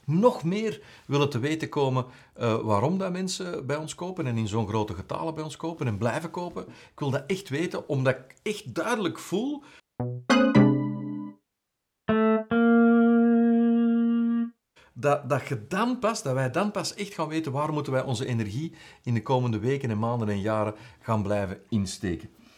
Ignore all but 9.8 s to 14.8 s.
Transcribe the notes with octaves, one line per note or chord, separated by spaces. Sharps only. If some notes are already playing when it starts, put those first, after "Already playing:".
B2
A3 B3 C#4 C5 D#6 F#6
C3 G#3 D4 B5
A3
A#3